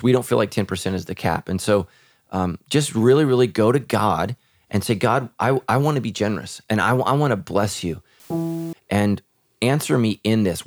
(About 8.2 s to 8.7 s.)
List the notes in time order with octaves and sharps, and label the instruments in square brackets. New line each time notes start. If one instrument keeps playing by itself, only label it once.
[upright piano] E3